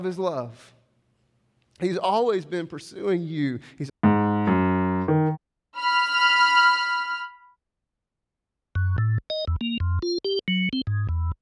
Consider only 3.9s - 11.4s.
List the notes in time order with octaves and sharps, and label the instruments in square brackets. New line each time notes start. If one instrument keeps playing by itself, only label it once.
[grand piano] G#2
F#2
D#3
[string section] B5 F6
[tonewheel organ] F#2
A2
D#5
E2
A#3
F2
F4
G4
F#3
C4
G#2
E2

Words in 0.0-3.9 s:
His love? He's always been pursuing you. He's